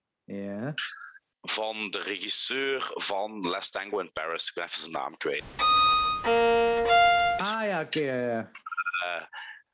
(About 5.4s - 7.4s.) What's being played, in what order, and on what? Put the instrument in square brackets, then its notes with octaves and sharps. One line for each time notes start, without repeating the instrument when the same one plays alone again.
[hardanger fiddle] D#6
A#3
F5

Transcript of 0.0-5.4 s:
Ja. Van de regisseur van Last Tango in Paris. Ik ben even zijn naam kwijt.